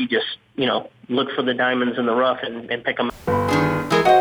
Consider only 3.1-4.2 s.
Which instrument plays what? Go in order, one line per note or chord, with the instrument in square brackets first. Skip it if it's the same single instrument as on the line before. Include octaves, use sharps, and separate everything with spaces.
[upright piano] G1 B5
[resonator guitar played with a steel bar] D#3 D4 G#4
E3 G#3 A#4
[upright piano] F#4 D#5 [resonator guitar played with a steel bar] C5 F#5